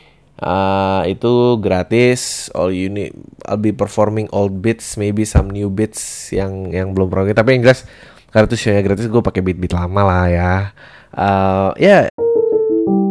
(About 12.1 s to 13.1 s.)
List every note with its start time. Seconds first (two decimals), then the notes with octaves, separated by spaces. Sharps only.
12.18 A#4
12.35 A4
12.52 A4
12.69 E4
12.87 G3